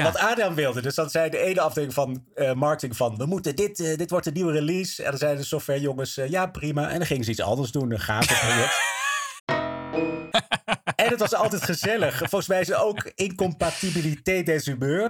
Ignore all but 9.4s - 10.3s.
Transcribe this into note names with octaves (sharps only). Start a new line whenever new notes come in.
F1 D#4 E5 A#6
D#3 E3 D#7